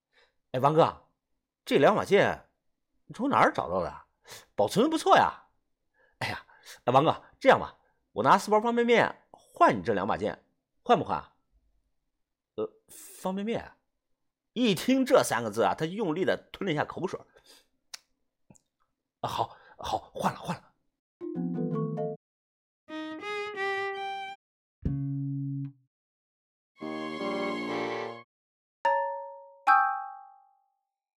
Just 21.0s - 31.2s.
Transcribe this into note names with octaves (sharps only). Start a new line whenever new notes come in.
D#4 F4
F3 B3 C4
E3 G3 B3 F4 A4 B4
D#3 A3 A4 C#6
A4 D#5 F5
D#4
G#4
G4
G5
C#3
D#2 D#3 C#5 C6 C#6
A#1 G3
A#2 G4 A4 B5
C#5 A5 A#5 A6
G5 G#5 C#6 D#6 E6 G6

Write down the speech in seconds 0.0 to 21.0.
哎，王哥。这两把剑，你从哪儿找到的？保存的不错呀！哎呀，哎，王哥，这样吧，我拿四包方便面换你这两把剑，换不换？呃，方便面。一听这三个字啊，他用力的吞了一下口水。好，好，换了，换了。